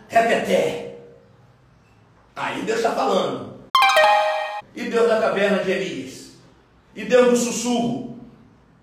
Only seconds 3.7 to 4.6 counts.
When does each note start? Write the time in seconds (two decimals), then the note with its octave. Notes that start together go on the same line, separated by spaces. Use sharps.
3.75 C6
3.82 G5
3.89 D#6
3.96 D#5
4.04 G#5